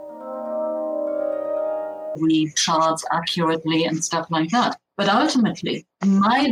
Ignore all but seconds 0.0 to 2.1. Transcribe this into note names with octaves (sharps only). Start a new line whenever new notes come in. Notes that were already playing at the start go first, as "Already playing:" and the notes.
Already playing: G3 D#4
C3 A#3
C4
C3 C4 D#4
D#4 G4
D#3
G3
G2 C#5 F5
D#5 G5
G2 D#5 G5
D#5 G5
D#3 F5 G#5
G#3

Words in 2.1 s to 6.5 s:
read charts accurately and stuff like that. But ultimately, my